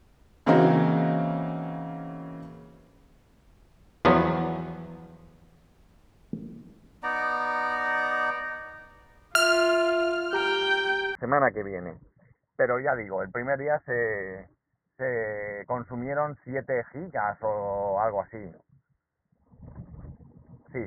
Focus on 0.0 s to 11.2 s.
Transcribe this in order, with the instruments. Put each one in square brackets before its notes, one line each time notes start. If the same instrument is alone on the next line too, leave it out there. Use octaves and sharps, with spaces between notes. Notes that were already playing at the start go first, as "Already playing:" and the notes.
[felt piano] C#3 E3 A#3 C4 D#4 F#4
[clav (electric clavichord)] E2 F3 F#3 B3
[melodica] B3 D#4 D5 A#5
[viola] F4 [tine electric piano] E5 [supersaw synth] F6
[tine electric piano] G4 A#5 [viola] G5